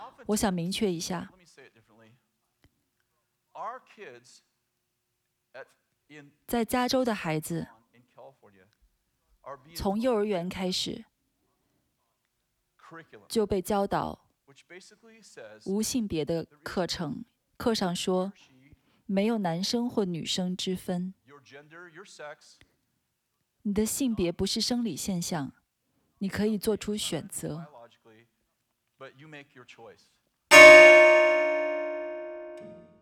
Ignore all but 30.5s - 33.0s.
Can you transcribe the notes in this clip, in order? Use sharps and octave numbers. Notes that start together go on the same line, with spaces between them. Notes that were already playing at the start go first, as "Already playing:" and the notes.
D4 D#4 F4 C#5